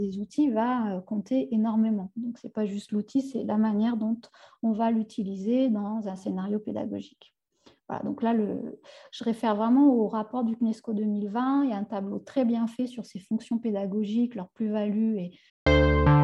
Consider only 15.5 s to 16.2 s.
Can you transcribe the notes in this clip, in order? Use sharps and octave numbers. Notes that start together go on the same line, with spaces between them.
D2 C5
D3